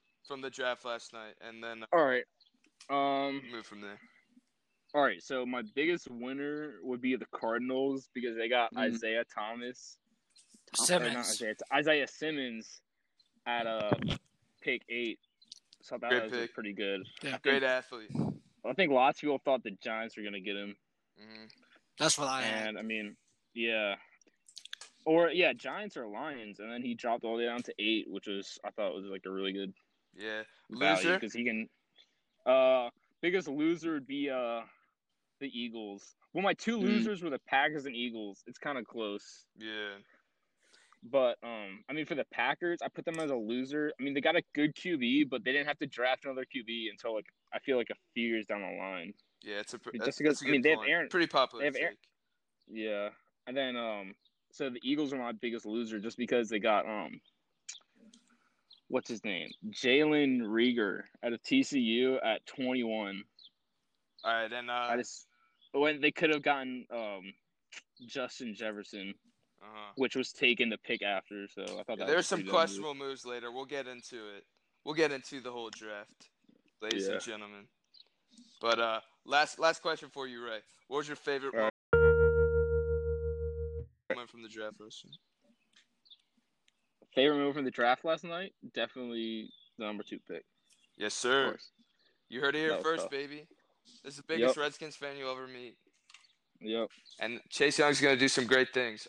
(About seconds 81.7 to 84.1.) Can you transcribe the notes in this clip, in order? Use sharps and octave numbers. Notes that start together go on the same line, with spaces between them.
D#2 A#4 F6